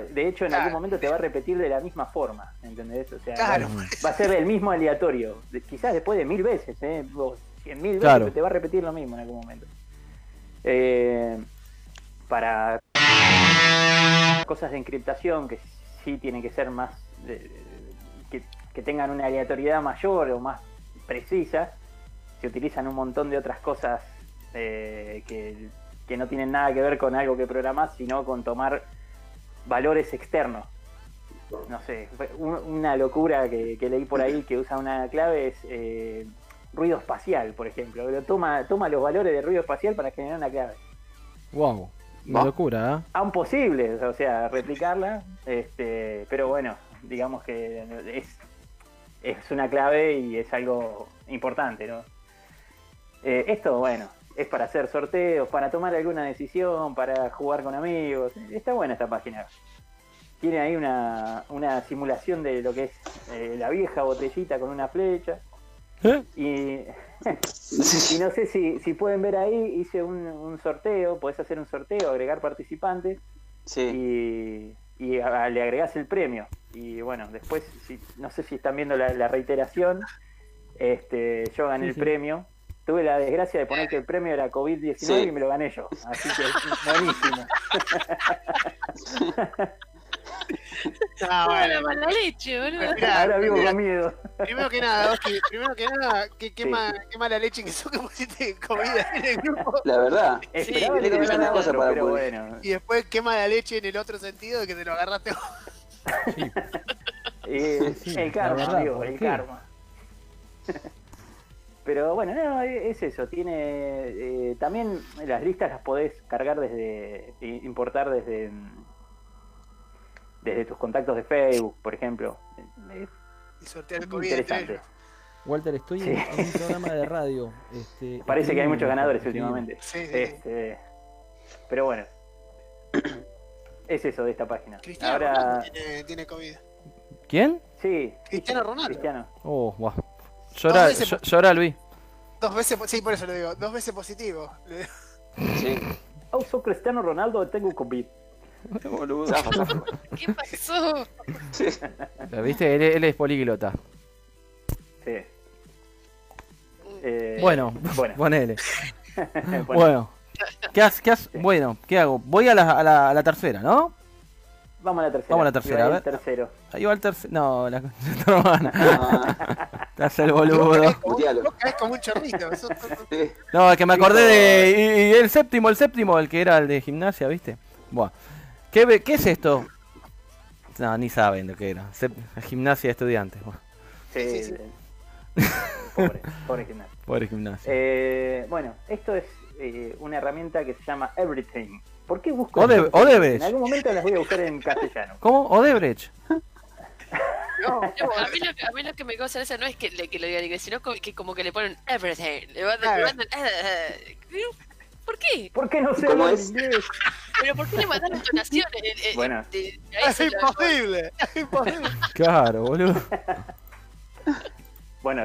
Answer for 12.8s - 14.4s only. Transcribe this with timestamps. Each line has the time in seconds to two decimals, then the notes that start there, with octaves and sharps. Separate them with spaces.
12.96 D3
13.08 A2
13.20 F#2
13.31 F#2
13.43 E3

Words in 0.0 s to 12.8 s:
de hecho en Claro. algún momento te va a repetir de la misma forma, ¿entendés? O sea, Claro. va a ser el mismo aleatorio, quizás después de mil veces, ¿eh? O cien mil veces, Claro. te va a repetir lo mismo en algún momento. Eh, para